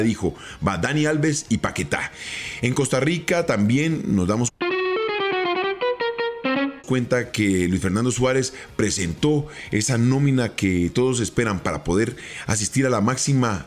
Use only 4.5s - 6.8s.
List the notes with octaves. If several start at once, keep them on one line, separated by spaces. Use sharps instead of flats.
F4
F#4
A4
G#4
G4
F#4
F4
F#4
G4
B4
A#4
A#4
C4
C#4